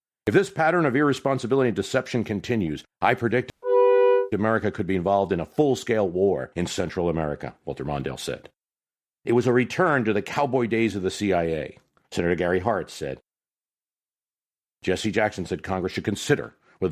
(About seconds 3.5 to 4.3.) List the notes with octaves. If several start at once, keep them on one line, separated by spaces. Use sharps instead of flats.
G4 B4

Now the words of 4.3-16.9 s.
America could be involved in a full scale war in Central America, Walter Mondale said. It was a return to the cowboy days of the CIA. Senator Gary Hart said. Jesse Jackson said Congress should consider whether